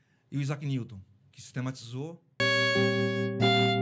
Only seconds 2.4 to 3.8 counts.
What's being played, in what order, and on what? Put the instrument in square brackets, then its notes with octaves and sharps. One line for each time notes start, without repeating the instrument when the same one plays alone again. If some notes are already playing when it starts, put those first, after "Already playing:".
Already playing: [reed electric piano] A#2 G3 C4 G4 [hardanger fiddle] C#5
[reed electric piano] A#2 G3 C4 G4
[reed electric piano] A#2 G3 C4 G4 [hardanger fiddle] F5